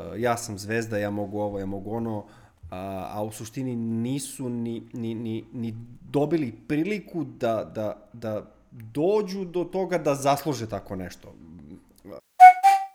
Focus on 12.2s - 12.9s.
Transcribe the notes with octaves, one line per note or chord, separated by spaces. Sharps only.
F#5
G5